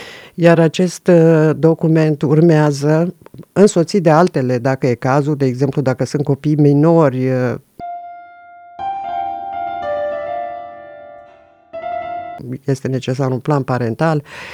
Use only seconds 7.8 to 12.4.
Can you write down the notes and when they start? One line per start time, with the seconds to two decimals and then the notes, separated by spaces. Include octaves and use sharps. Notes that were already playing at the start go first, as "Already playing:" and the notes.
Already playing: F5
8.79 G5
9.04 F5
9.09 G5
9.53 F5
9.67 F5
9.82 D5
9.97 D5
10.12 E5
10.26 F5
11.73 E5
11.82 F5
11.92 E5
12.02 F5